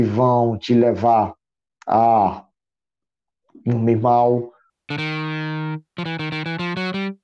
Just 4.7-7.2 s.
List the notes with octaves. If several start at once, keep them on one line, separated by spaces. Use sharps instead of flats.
D3
D#3
F3
E3
D#3
D#3
E3
F3
F#3
G3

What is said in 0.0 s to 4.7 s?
vão te levar a dormir mal,